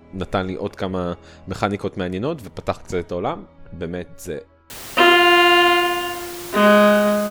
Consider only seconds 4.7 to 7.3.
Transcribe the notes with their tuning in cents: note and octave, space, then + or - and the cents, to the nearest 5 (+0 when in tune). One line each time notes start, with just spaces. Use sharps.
F4 +0 F5 +40
G#3 +0 F#5 +15